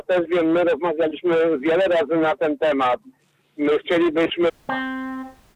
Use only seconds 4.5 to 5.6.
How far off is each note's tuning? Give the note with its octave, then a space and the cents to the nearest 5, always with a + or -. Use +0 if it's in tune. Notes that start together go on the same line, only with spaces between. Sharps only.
C4 +0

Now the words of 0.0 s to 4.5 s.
też wiem, my rozmawialiśmy wiele razy na ten temat. My chcielibyśmy